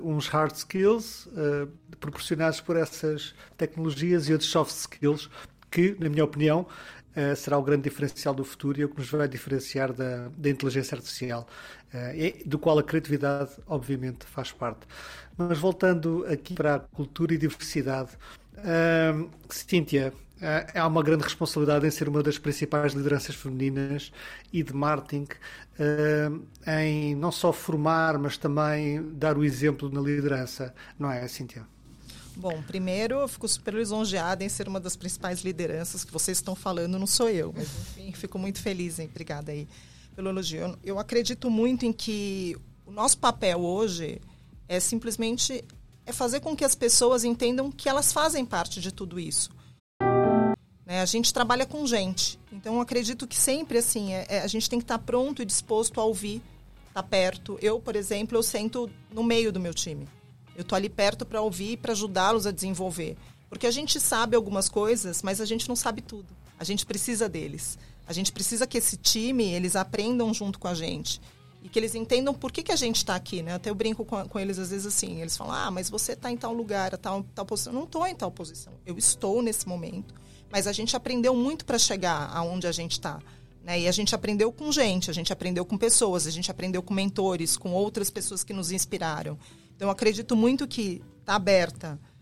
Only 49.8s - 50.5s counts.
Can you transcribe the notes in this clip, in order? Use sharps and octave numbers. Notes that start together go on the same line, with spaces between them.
B2 G4
A3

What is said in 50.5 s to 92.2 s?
Né? A gente trabalha com gente, então acredito que sempre assim é, é, a gente tem que estar pronto e disposto a ouvir, estar tá perto. Eu, por exemplo, eu sento no meio do meu time. Eu estou ali perto para ouvir, para ajudá-los a desenvolver. Porque a gente sabe algumas coisas, mas a gente não sabe tudo. A gente precisa deles. A gente precisa que esse time, eles aprendam junto com a gente. E que eles entendam por que, que a gente está aqui, né? Até eu brinco com, com, eles às vezes assim. Eles falam, ah, mas você está em tal lugar, tal, tal posição. Eu não estou em tal posição. Eu estou nesse momento. Mas a gente aprendeu muito para chegar aonde a gente está. Né? E a gente aprendeu com gente, a gente aprendeu com pessoas, a gente aprendeu com mentores, com outras pessoas que nos inspiraram. Então, acredito muito que tá aberta,